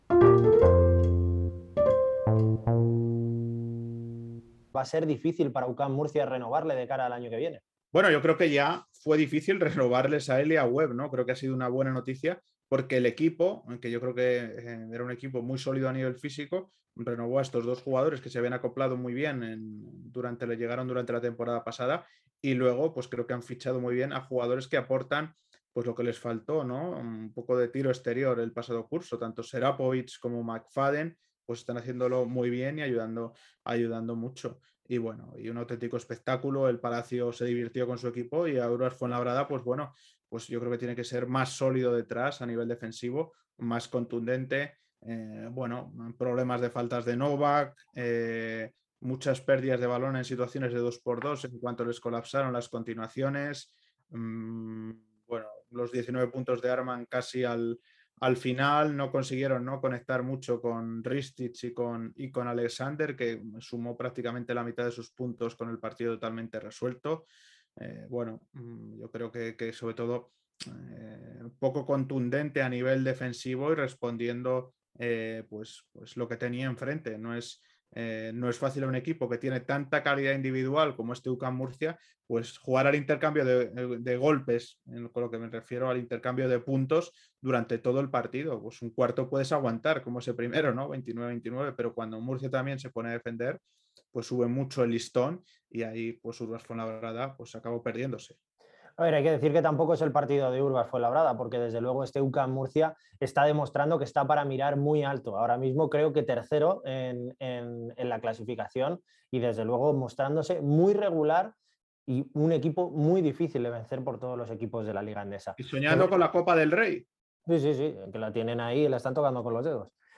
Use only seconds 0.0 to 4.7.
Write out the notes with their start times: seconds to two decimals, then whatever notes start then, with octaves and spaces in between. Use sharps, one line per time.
0.10 F4
0.21 A#2 G4
0.44 A4
0.52 A#4
0.62 F2 C5
1.77 D5
1.86 C5
2.27 A2
2.67 A#2